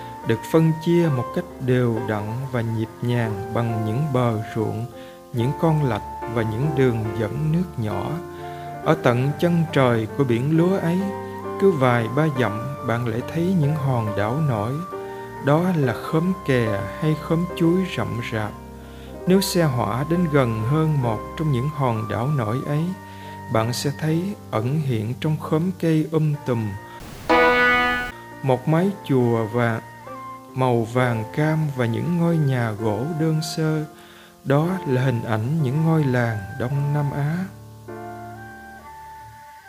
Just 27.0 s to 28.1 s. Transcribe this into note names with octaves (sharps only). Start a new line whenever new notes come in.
E3 B3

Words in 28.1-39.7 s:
một mái chùa và màu vàng cam và những ngôi nhà gỗ đơn sơ. Đó là hình ảnh những ngôi làng Đông Nam Á.